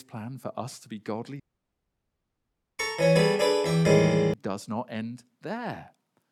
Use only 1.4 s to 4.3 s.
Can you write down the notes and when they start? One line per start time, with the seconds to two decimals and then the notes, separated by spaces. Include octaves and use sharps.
2.79 A4 A#5 C#6
2.99 E3 C#4 C#5
3.16 G3 B3 F#4 G#4 A4
3.39 D4 G#4 A4 B4 D5
3.64 E2 E5 G5 D6
3.85 E2 A2 D#3 G3 G#3